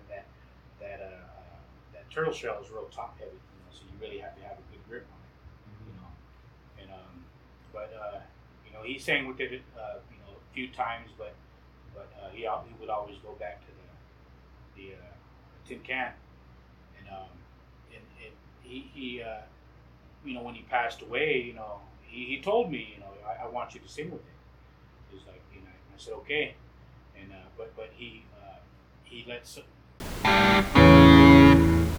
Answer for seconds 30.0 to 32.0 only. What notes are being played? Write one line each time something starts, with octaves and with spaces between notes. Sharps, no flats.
A2 G3
E2 A2 C#3 C#4 C#5